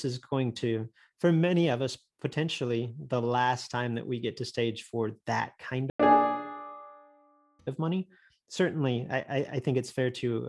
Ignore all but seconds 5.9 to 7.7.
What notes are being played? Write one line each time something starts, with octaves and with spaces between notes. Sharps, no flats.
D4 G#4